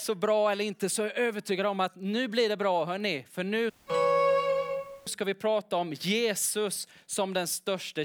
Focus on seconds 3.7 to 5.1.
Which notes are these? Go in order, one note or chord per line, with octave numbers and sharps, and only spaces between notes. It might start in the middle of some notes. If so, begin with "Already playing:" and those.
E3 C#5 B5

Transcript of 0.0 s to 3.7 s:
så bra eller inte så är jag övertygad om att nu blir det bra hörni. För nu